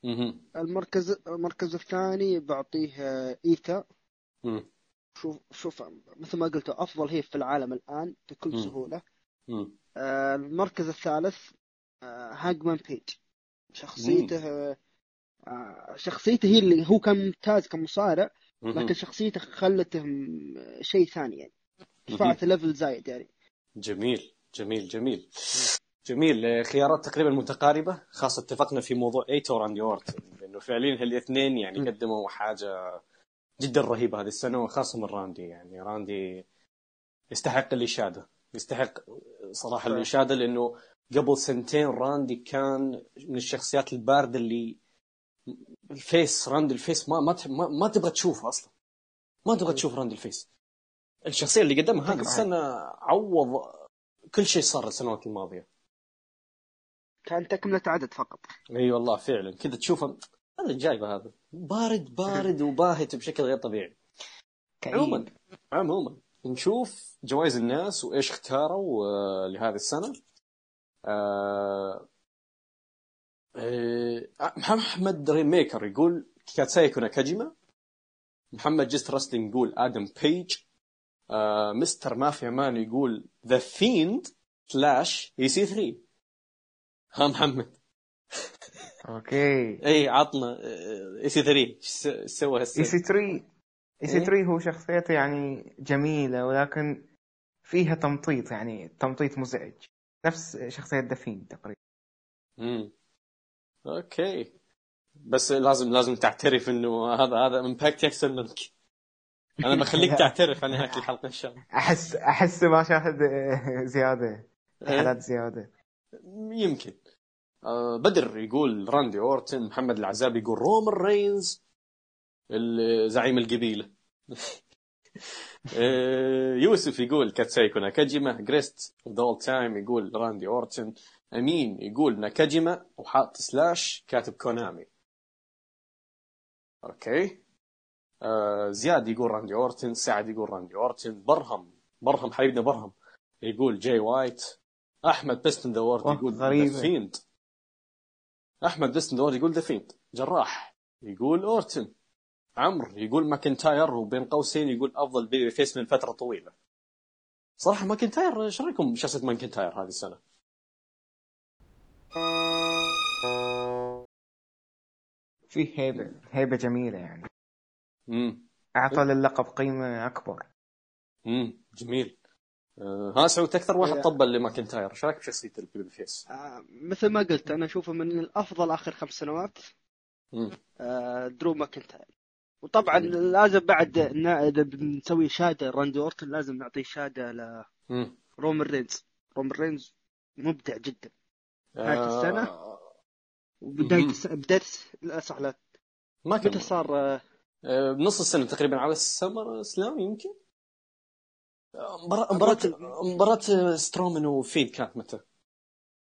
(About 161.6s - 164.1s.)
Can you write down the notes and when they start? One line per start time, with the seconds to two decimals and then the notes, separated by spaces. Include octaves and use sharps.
162.16 E3 D#6
163.23 B2